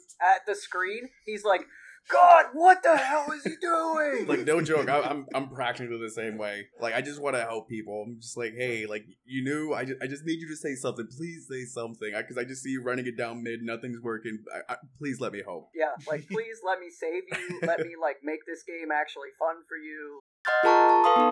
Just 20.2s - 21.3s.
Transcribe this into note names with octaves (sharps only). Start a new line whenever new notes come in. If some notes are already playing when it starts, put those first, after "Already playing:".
D#5 F#5 C6 F6 G6 A6
F4 G#4 A#4 A5 A#5 C#6
A5 C#6
A4 B4 F5 C6 D#6
B3 D#4 A4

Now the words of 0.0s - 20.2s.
at the screen, he's like, "God, what the hell is he doing?" Like no joke, I, I'm I'm practically the same way. Like I just want to help people. I'm just like, hey, like you knew, I just, I just need you to say something. Please say something, because I, just see you running it down mid. Nothing's working. I, I, please let me help. Yeah, like please let me save you. Let me like make this game actually fun for you.